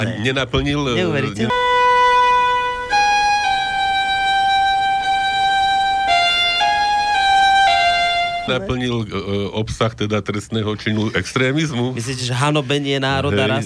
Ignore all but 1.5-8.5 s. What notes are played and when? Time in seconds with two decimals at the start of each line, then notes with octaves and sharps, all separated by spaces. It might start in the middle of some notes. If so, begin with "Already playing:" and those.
Already playing: B4
2.90 G#5
3.43 G5
5.02 G5
6.08 F5
6.60 G#5
7.14 G5
7.67 F5